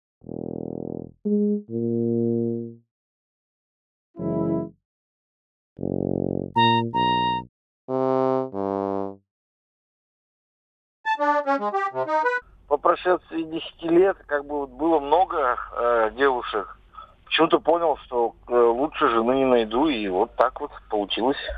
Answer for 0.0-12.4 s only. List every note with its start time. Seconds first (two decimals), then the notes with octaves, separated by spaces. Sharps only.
0.24 E1
1.25 G#3
1.70 A#2
4.18 F#1 E3 G#3 C#4 E4
5.79 F#1
6.56 A#2 A#5
6.94 B1 A#5
7.89 C3
8.54 G2
11.06 A5
11.20 D4
11.46 C#4
11.59 G#3
11.74 G4
11.92 C3
12.07 D#4
12.24 B4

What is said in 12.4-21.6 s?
по прошествии 10 лет как бы вот было много э, девушек. Почему-то понял, что э, лучше жены не найду, и вот так вот получилось.